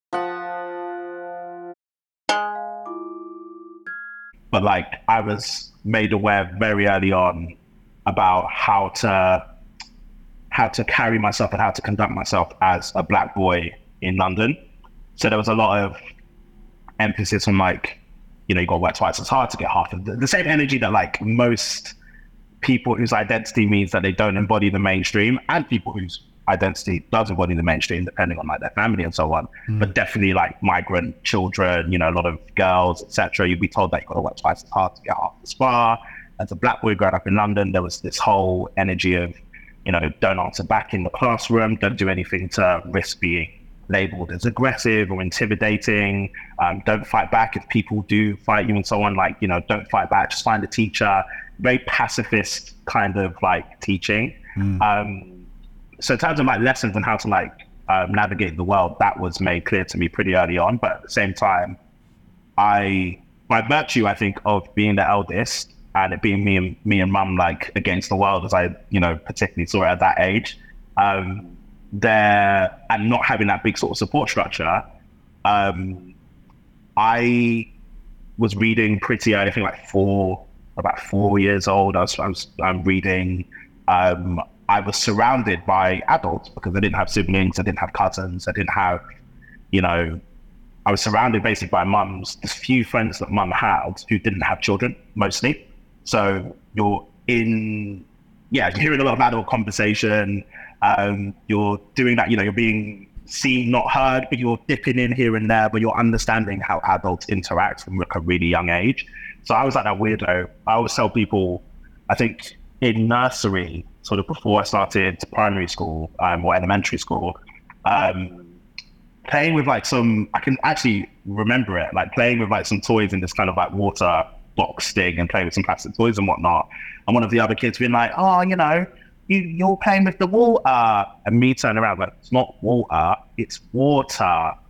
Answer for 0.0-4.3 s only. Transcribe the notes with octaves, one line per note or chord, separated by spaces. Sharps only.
F3 F#5
G#3 D#5 D#6
F5
E4 F4 D6
F6 G#6